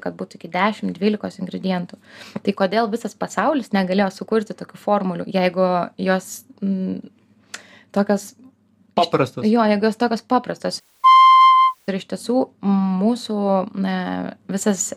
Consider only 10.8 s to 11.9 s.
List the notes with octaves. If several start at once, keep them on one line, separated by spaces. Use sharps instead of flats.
C6